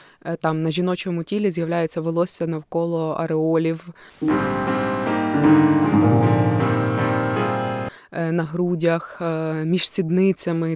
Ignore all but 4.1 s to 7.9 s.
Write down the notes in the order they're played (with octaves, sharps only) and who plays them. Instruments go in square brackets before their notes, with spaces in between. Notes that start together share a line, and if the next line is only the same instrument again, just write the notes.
[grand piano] D#3
[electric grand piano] A#1 G#2 G3 C4 G4 [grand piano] D3
[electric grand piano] A#1 G#2 G3 C4 G4
G#2 G3 A#3 D#4 G4
[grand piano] D3
[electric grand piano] G#2 G3 A#3 D#4 G4 [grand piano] D#3
[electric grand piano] A#2 F3 G#3
[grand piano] G#2
A#2
C3
[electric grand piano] A#2 F3 G#3 [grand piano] D3
[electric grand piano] G2 D#3 G3 C4 [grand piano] A#2
[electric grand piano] G2 D#3 G3 C4
C3 G3 C4 F4 G#4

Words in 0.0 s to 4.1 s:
е, там на жіночому тілі з'являється волосся навколо ареолів,